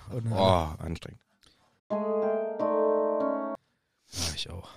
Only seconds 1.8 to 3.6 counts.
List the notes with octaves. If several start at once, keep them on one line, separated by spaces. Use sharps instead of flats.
G#3 A3 G#4
A#3 E5 G5
A3 D#4 D5 D#5 C6
C#4